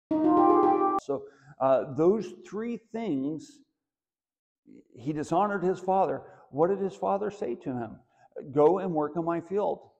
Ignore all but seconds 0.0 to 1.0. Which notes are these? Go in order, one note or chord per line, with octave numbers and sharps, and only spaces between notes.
D#4
F4
G4
G#4
G4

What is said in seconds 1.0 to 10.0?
So, uh, those three things, he dishonored his father. What did his father say to him? Go and work in my field.